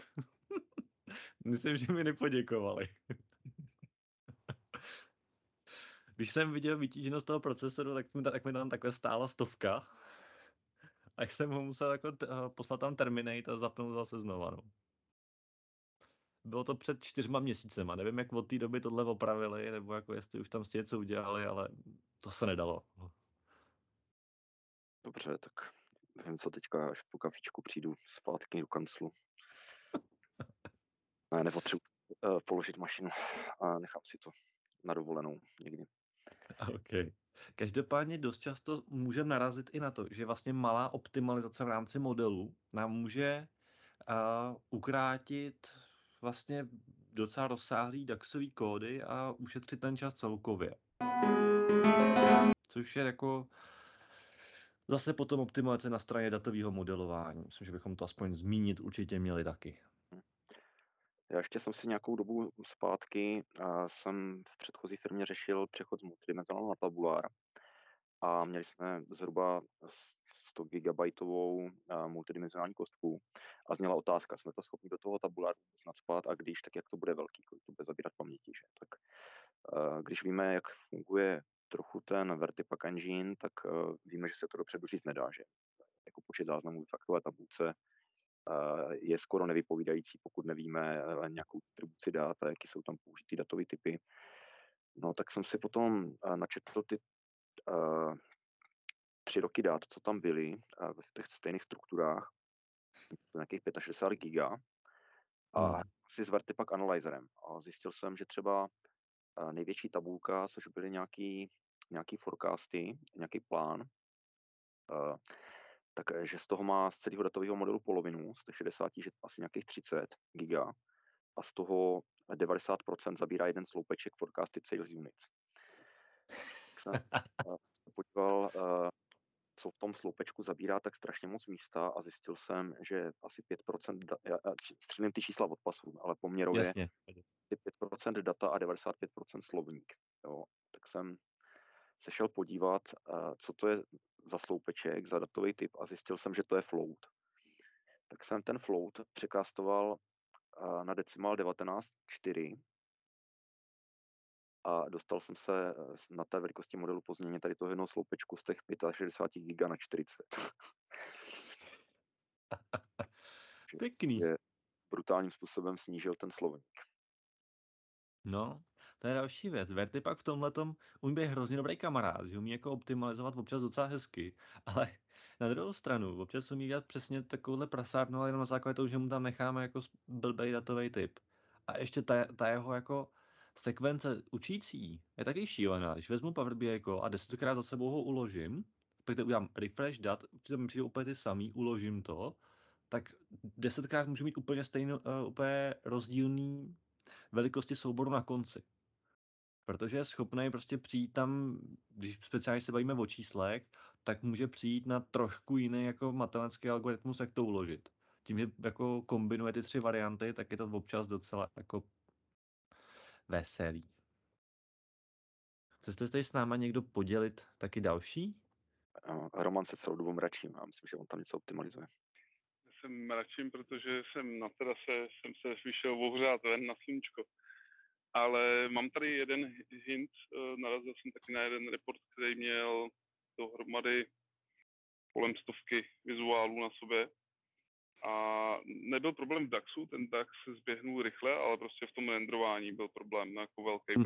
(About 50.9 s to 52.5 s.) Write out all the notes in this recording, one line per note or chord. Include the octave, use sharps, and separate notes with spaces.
B3
G#3
G#3
A3
C4
B3
G#3
A3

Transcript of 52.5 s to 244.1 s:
Což je jako zase potom optimalizace na straně datového modelování. Myslím, že bychom to aspoň zmínit určitě měli taky. Já ještě jsem si nějakou dobu zpátky, a jsem v předchozí firmě řešil přechod z multidimenzionálního na tabulár a měli jsme zhruba 100 gigabajtovou multidimenzionální kostku a zněla otázka, jsme to schopni do toho tabuláru nadspat a když, tak jak to bude velký, kolik to bude zabírat paměti. Že? Tak když víme, jak funguje trochu ten Vertipack Engine, tak víme, že se to dopředu říct nedá, že jako počet záznamů v faktové tabulce je skoro nevypovídající, pokud nevíme nějakou distribuci dat a jaký jsou tam použitý datové typy. No tak jsem si potom načetl ty tři roky dát, co tam byly uh, v těch stejných strukturách, nějakých 65 giga, a hmm. si zvrty pak analyzerem. A zjistil jsem, že třeba uh, největší tabulka, což byly nějaký, nějaký forecasty, nějaký plán, takže z toho má z celého datového modelu polovinu, z těch 60, že asi nějakých 30 giga, a z toho 90% zabírá jeden sloupeček forecasted sales units jsem se podíval, eh, co v tom sloupečku zabírá tak strašně moc místa a zjistil jsem, že asi 5%, da, já střílím ty čísla od pasu, ale poměrově Jasně. 5% data a 95% slovník. Jo. Tak jsem se šel podívat, eh, co to je za sloupeček, za datový typ a zjistil jsem, že to je float. Tak jsem ten float překástoval na decimal 19.4 a dostal jsem se eh, na té velikosti modelu pozměně tady toho jednoho sloupečku z těch 65 giga na 40. Pěkný. Je brutálním způsobem snížil ten slovník. No, to je další věc. Verty pak v tomhle umí být hrozně dobrý kamarád, že umí jako optimalizovat občas docela hezky, ale na druhou stranu občas umí dělat přesně takovouhle prasárnu, ale jenom na základě toho, že mu tam necháme jako blbej datový typ. A ještě ta, ta jeho jako sekvence učící je taky šílená. Když vezmu Power BI a desetkrát za sebou ho uložím, pak to udělám refresh dat, přitom přijde úplně ty samý, uložím to, tak desetkrát můžu mít úplně stejnou, uh, úplně rozdílný velikosti souboru na konci. Protože je schopný prostě přijít tam, když speciálně se bavíme o číslech, tak může přijít na trošku jiný jako matematický algoritmus, jak to uložit. Tím, že jako kombinuje ty tři varianty, tak je to občas docela jako veselý. Chcete se tady s náma někdo podělit taky další? Roman se celou dobu mračím a myslím, že on tam něco optimalizuje. Já jsem mračím, protože jsem na terase, jsem se vyšel ohřát ven na sluníčko. Ale mám tady jeden hint, eh, narazil jsem taky na jeden report, který měl dohromady kolem stovky vizuálů na sobě a nebyl problém v DAXu, ten DAX se zběhnul rychle, ale prostě v tom renderování byl problém, jako velký mm-hmm.